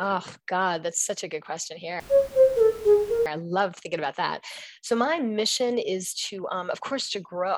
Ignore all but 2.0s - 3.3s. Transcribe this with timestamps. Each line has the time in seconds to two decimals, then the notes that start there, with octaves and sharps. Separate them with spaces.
2.10 C#5
2.35 C5
2.56 A#4
2.60 A4
2.85 G#4
3.10 A#4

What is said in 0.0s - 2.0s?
Oh God, that's such a good question here.